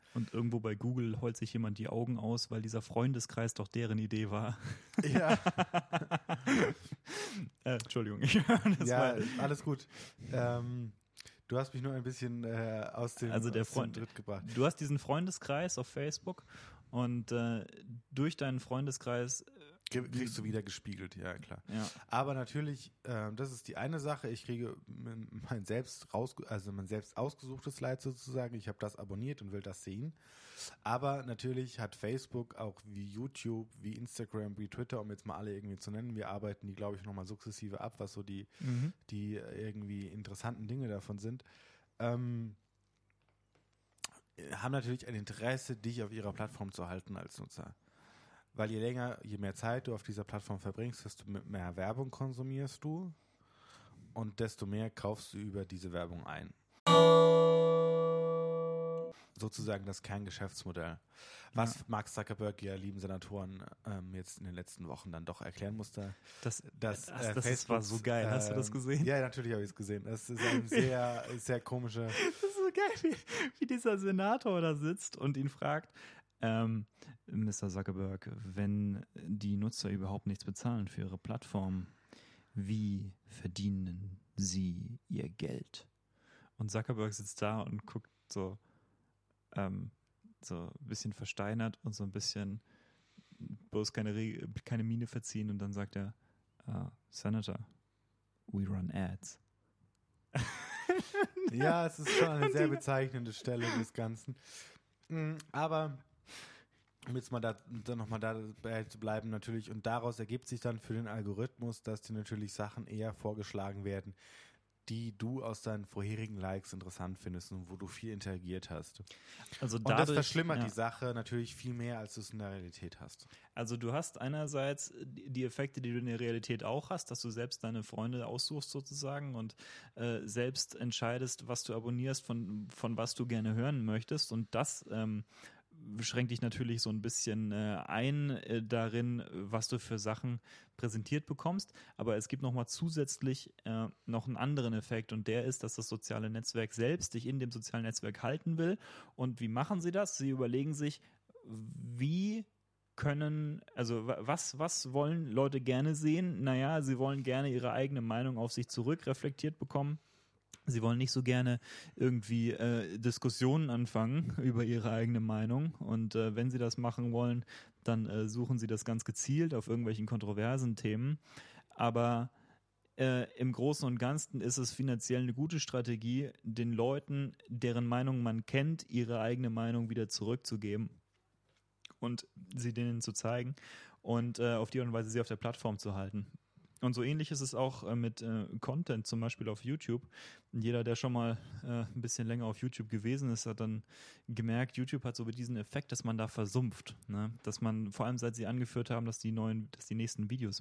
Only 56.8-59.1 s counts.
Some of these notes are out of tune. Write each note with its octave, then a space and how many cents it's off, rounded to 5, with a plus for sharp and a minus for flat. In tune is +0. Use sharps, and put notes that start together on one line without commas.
E3 -5 D4 -30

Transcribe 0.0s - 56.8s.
Und irgendwo bei Google heult sich jemand die Augen aus, weil dieser Freundeskreis doch deren Idee war. Ja, Äh, Entschuldigung, ich das ja alles gut. Ähm, du hast mich nur ein bisschen äh, aus dem, Also der Freund- Dritt gebracht. Du hast diesen Freundeskreis auf Facebook und äh, durch deinen Freundeskreis, Kriegst du wieder gespiegelt, ja klar. ja, Aber natürlich, ähm, das ist die eine Sache. Ich kriege mein selbst raus, also mein selbst ausgesuchtes Leid sozusagen. Ich habe das abonniert und will das sehen. Aber natürlich hat Facebook auch wie YouTube, wie Instagram, wie Twitter, um jetzt mal alle irgendwie zu nennen. Wir arbeiten die, glaube ich, nochmal sukzessive ab, was so die, die irgendwie interessanten Dinge davon sind. Ähm, haben natürlich ein Interesse, dich auf ihrer Plattform zu halten als Nutzer. Weil je länger, je mehr Zeit du auf dieser Plattform verbringst, desto mehr Werbung konsumierst du und desto mehr kaufst du über diese Werbung ein.